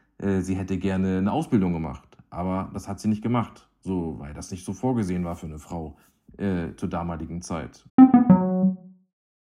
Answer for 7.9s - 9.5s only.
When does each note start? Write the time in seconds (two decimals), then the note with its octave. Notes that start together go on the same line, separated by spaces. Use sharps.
7.98 C4
8.14 B3
8.30 F#3